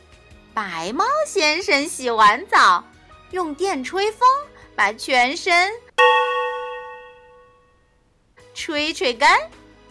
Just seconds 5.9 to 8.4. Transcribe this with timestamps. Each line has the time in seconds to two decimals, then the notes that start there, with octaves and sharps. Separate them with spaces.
5.98 B4 A5 C#6 A#6 E7 F7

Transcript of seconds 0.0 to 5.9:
白猫先生洗完澡，用电吹风把全身